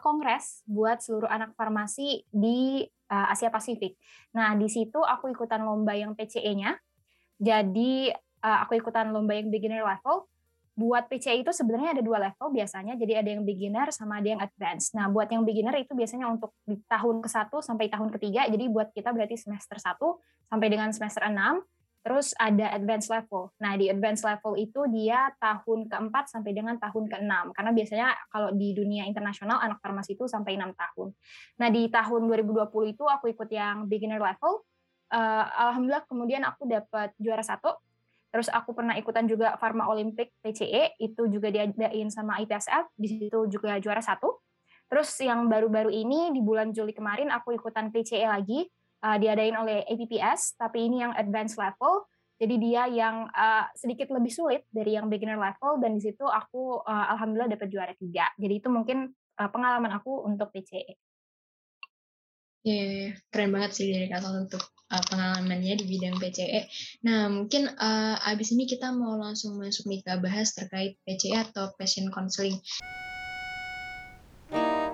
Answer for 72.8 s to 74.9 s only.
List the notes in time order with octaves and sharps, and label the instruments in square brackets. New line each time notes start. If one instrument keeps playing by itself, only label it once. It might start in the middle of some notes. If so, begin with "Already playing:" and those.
[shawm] F#5
[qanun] G3 A#3 E4 [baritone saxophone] D#4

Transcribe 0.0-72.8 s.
kongres buat seluruh anak farmasi di uh, Asia Pasifik. Nah, di situ aku ikutan lomba yang PCE-nya. Jadi uh, aku ikutan lomba yang beginner level buat PCI itu sebenarnya ada dua level biasanya, jadi ada yang beginner sama ada yang advance. Nah, buat yang beginner itu biasanya untuk di tahun ke-1 sampai tahun ketiga, jadi buat kita berarti semester 1 sampai dengan semester 6, terus ada advance level. Nah, di advance level itu dia tahun keempat sampai dengan tahun ke-6, karena biasanya kalau di dunia internasional anak farmasi itu sampai 6 tahun. Nah, di tahun 2020 itu aku ikut yang beginner level, uh, Alhamdulillah kemudian aku dapat juara satu, Terus aku pernah ikutan juga Pharma Olympic PCE, itu juga diadain sama IPSF, di situ juga juara satu. Terus yang baru-baru ini di bulan Juli kemarin aku ikutan PCE lagi, uh, diadain oleh APPS, tapi ini yang advanced level. Jadi dia yang uh, sedikit lebih sulit dari yang beginner level dan di situ aku uh, alhamdulillah dapat juara tiga. Jadi itu mungkin uh, pengalaman aku untuk PCE. Iya, yeah, yeah, keren banget sih dari Kak untuk uh, pengalamannya di bidang PCE. Nah, mungkin uh, abis ini kita mau langsung masuk nih ke bahas terkait PCE atau passion counseling.